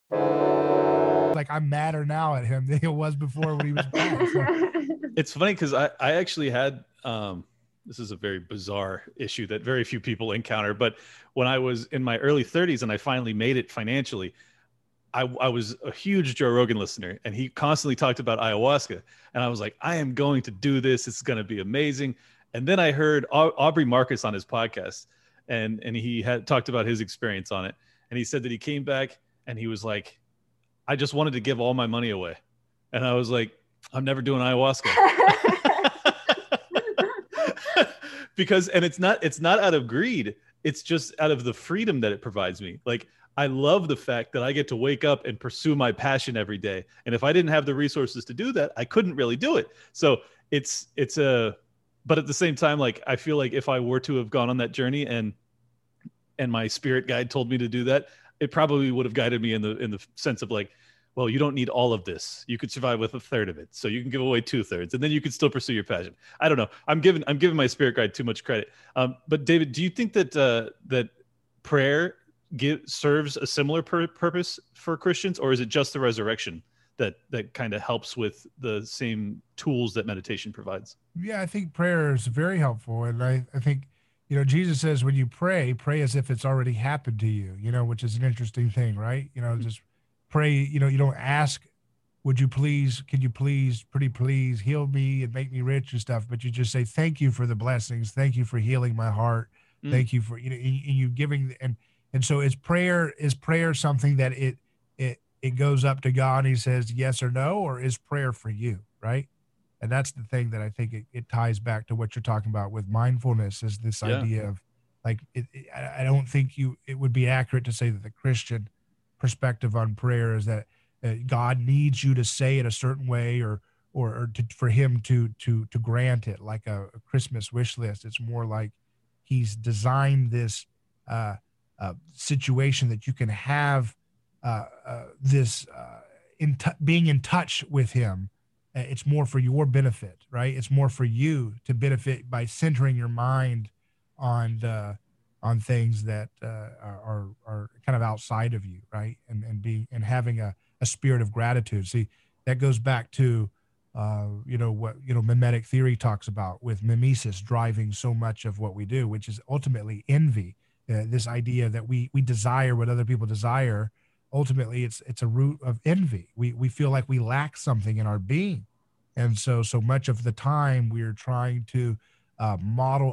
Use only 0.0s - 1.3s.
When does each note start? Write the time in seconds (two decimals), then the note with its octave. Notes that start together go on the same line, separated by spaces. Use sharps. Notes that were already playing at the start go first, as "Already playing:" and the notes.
0.12 G#2 D3 E3
0.40 F#2
0.69 F#2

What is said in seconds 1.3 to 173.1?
like i'm madder now at him than he was before when he was back. So. it's funny because i i actually had um this is a very bizarre issue that very few people encounter. But when I was in my early 30s and I finally made it financially, I, I, was a huge Joe Rogan listener, and he constantly talked about ayahuasca. And I was like, I am going to do this. It's going to be amazing. And then I heard Aubrey Marcus on his podcast, and and he had talked about his experience on it. And he said that he came back and he was like, I just wanted to give all my money away. And I was like, I'm never doing ayahuasca. because and it's not it's not out of greed. It's just out of the freedom that it provides me. Like i love the fact that i get to wake up and pursue my passion every day. And if i didn't have the resources to do that i couldn't really do it. So it's it's a but at the same time like i feel like if i were to have gone on that journey and and my spirit guide told me to do that it probably would have guided me in the in the sense of like well, you don't need all of this. You could survive with a third of it. So you can give away two thirds, and then you can still pursue your passion. I don't know. I'm giving I'm giving my spirit guide too much credit. Um, but David, do you think that uh, that prayer give, serves a similar pur- purpose for Christians, or is it just the resurrection that that kind of helps with the same tools that meditation provides? Yeah, I think prayer is very helpful, and I, I think you know jesus says when you pray pray as if it's already happened to you you know which is an interesting thing right you know just pray, you know, you don't ask, would you please, can you please, pretty please heal me and make me rich and stuff, but you just say, thank you for the blessings. Thank you for healing my heart. Mm. Thank you for you know and you giving and and so is prayer is prayer something that it it it goes up to God and he says yes or no or is prayer for you right and that's the thing that I think it, it ties back to what you're talking about with mindfulness is this yeah. idea of like it, it, I don't think you it would be accurate to say that the Christian perspective on prayer is that uh, God needs you to say it a certain way or or, or to, for him to to to grant it like a, a, Christmas wish list. It's more like he's designed this uh, uh, situation that you can have uh, uh this in t- being in touch with him. It's more for your benefit, right? It's more for you to benefit by centering your mind on the on things that are are kind of outside of you, right? And and being and having a, a spirit of gratitude. See, that goes back to uh, you know what you know mimetic theory talks about with mimesis driving so much of what we do which is ultimately envy uh, this idea that we we desire what other people desire ultimately it's it's a root of envy we we feel like we lack something in our being and so so much of the time we're trying to uh, model